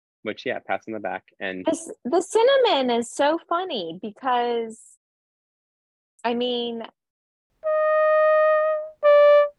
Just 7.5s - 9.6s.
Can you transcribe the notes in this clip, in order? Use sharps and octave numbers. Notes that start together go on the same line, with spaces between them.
D#5
D5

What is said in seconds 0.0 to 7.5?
which, yeah, pats on the back. And This, the cinnamon is so funny because, I mean,